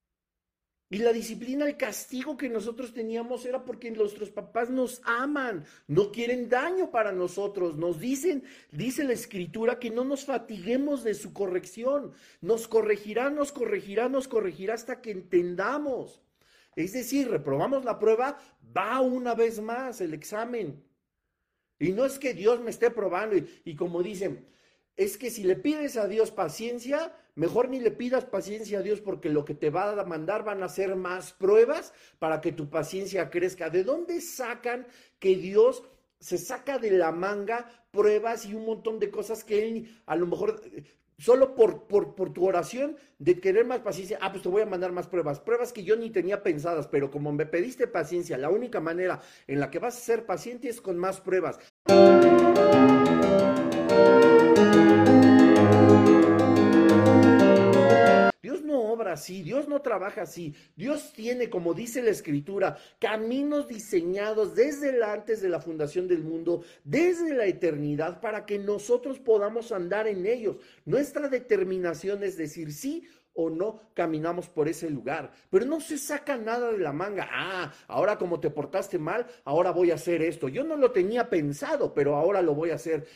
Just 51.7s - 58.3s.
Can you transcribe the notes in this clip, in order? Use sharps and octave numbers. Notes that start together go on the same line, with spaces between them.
G3 F4
C3
E2
E2
G3 G#4
C3
E2
E2
G3
C3
E2
E2
G3 A#4
C3
E2
E2
G#3 G#4
E3
G#2
C4
G#3 G#4
E3
G#2
C4
G#3
E3
G#2
C4
G#3 A#4
E3
G#2
C4
A#3
G3
A#2
C#4
A#3 F5
G3